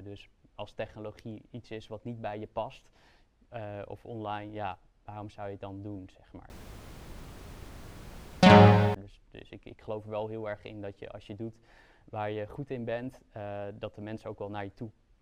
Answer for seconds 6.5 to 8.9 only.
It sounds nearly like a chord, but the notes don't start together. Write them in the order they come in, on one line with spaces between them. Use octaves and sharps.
F#3 G#3 G#2